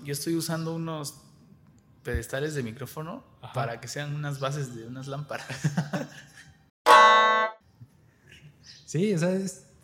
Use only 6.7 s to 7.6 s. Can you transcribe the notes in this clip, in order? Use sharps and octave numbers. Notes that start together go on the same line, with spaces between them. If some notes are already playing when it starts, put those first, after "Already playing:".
B2 F#3 A3